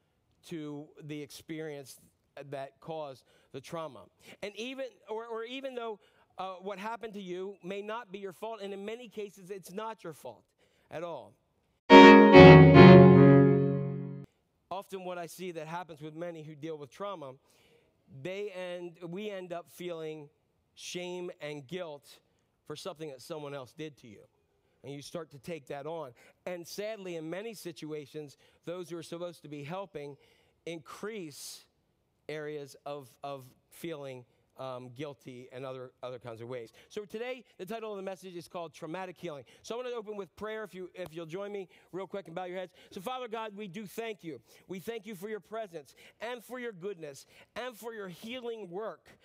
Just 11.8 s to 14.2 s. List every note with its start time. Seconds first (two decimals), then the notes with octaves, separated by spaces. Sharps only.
11.90 G#3 C#4 F#4 A#4 D#5
12.32 F2 D#3 F#3 C#4 F#4
12.74 F#2 C#3 F#3 C#4 F4
13.16 C#3